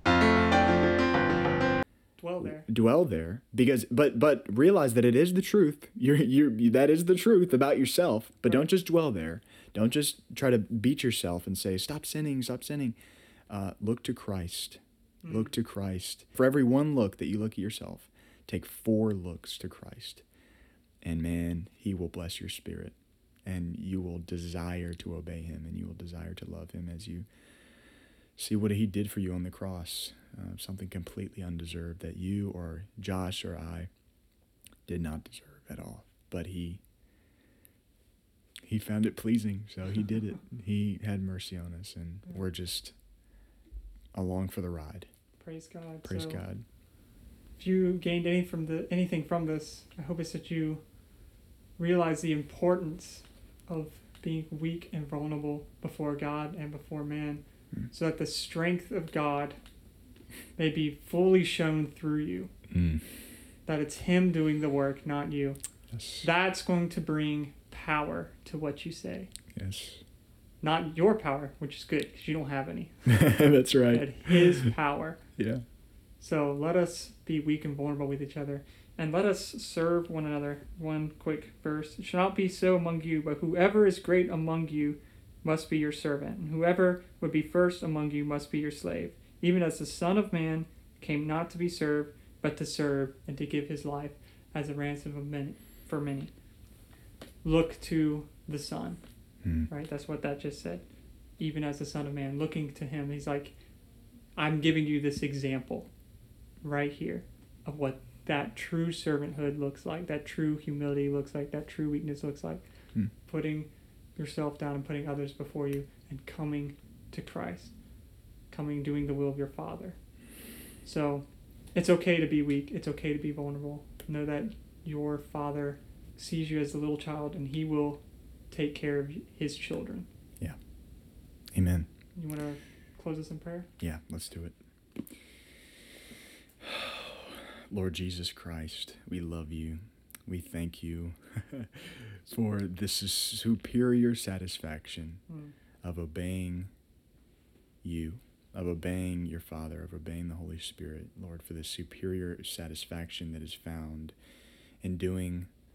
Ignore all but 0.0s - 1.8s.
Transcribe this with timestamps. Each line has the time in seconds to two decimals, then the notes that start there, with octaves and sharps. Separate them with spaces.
0.06 F2 F4
0.21 A3
0.37 F2
0.52 D4 D5 G5
0.68 F3
0.83 F3
0.99 C4
1.14 G1
1.30 F3
1.45 G1
1.61 C4